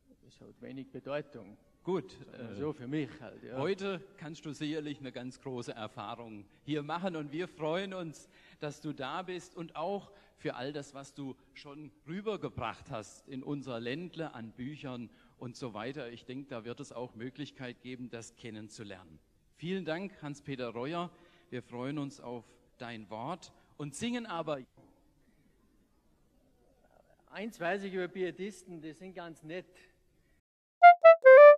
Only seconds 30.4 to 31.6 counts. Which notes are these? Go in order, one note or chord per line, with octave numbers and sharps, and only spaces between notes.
F5
E5
C5
D5